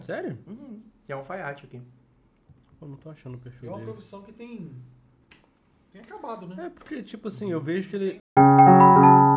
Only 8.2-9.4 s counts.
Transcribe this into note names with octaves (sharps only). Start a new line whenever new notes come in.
C#3 G5
G5
F#3
B5
C#3
A5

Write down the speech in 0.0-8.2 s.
Sério? Uhum. Tem alfaiate aqui. Eu não tô achando o É perfil uma dele. profissão que tem. Tem acabado, né? É porque, tipo assim, eu vejo que ele.